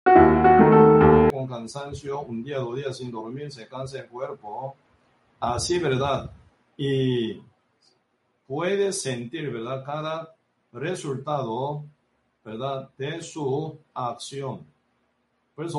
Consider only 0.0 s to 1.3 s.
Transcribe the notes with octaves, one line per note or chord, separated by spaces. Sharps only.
F#4
D#2 E4
F#4
D#3 A3
A4
D#2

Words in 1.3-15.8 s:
con cansancio, un día, dos días sin dormir, se cansa el cuerpo. Así, ¿verdad? Y puede sentir, ¿verdad? Cada resultado, ¿verdad? De su acción. Por eso